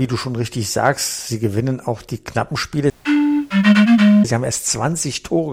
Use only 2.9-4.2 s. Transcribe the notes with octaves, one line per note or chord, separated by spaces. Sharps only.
D4
G3
G#3
G#3
A#3
G#3